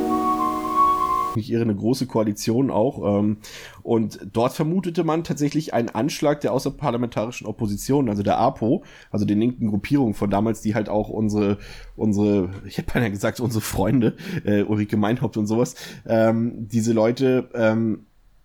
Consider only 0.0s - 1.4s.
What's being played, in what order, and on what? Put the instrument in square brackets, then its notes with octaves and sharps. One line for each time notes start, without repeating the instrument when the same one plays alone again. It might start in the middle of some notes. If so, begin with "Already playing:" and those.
Already playing: [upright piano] A#3 D#4 F#4
[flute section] C#6
C6
C#6
C6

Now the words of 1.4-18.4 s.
nicht irre, eine große Koalition auch. Ähm, und dort vermutete man tatsächlich einen Anschlag der außerparlamentarischen Opposition, also der APO, also den linken Gruppierungen von damals, die halt auch unsere, unsere, ich hätte ja gesagt, unsere Freunde, äh, Ulrike Meinhaupt und sowas, ähm, diese Leute ähm,